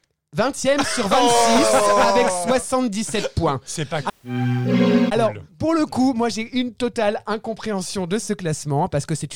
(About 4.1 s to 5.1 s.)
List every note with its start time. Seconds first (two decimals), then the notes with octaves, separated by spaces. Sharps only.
4.23 B2 G5
4.62 F#3 A#3 B3 G#4 C5 C#5